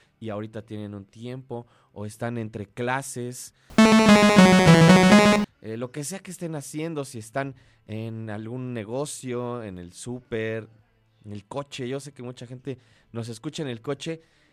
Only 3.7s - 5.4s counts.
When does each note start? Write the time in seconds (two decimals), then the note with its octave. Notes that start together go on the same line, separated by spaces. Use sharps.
3.78 A3
4.09 G#3
4.38 F#3
4.67 E3
4.89 F#3
5.12 G#3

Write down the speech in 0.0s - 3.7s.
y ahorita tienen un tiempo, o están entre clases,